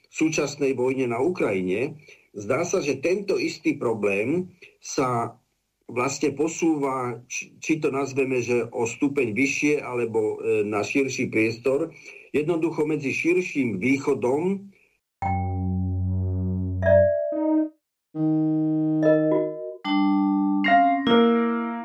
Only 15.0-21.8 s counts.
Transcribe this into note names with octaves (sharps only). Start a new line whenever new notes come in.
F#2 G5
D5 E5
D#4
D#3
A#4 D#5
F#4
G3 D4 A5
C4 C#4 F5 A#6 C7
A#3 E4 A#4